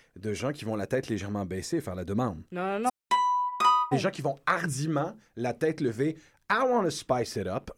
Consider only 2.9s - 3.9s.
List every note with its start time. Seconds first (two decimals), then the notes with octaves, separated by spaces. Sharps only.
3.11 B5
3.60 B5 D#6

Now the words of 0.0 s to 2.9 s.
de gens qui vont la tête légèrement baissée faire la demande. Non, non, C'est non.